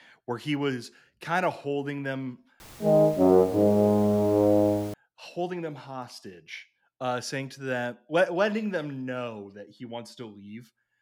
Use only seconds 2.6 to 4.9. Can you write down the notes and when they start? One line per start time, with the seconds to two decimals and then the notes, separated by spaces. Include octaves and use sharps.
2.82 D#3 G#3
3.17 F#2
3.51 G#2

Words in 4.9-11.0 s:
holding them hostage, uh, saying to them, let, letting them know that he wants to leave,